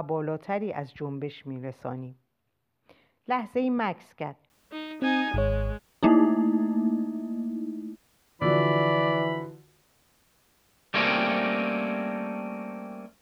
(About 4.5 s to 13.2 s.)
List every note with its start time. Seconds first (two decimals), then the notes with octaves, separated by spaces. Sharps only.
4.72 D#4
5.02 C4 D#4 G#5
5.34 G#1 G#3 C#5
6.03 A3 A#3 D#4 E4
8.42 D3 E3 F3 F#4 D5 B5
10.94 G3 A3 A#3 C4 C#4